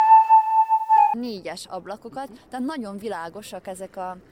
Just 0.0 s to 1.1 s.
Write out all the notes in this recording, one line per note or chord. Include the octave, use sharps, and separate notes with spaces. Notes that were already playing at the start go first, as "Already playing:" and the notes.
Already playing: A5
A5
G#5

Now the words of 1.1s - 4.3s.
négyes ablakokat, tehát nagyon világosak ezek az